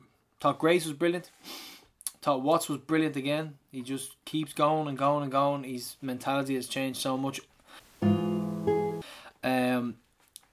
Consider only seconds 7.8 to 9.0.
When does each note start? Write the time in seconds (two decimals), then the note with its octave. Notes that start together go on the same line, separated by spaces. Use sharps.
8.02 G#2 E3 G#3 F4
8.67 G#4